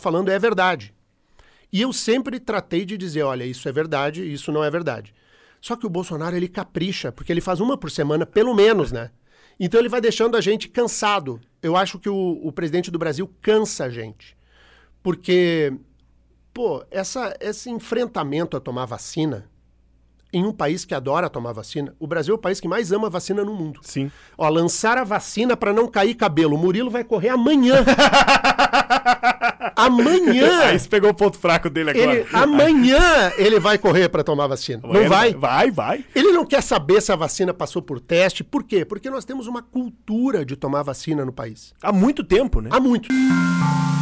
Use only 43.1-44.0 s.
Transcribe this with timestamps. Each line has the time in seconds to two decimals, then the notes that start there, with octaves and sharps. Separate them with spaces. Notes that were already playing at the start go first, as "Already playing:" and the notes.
Already playing: C4
43.30 F3
43.61 D3